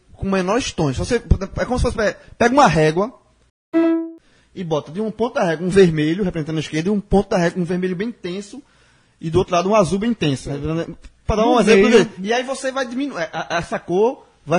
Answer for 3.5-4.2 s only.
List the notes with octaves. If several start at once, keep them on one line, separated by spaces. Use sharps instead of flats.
E4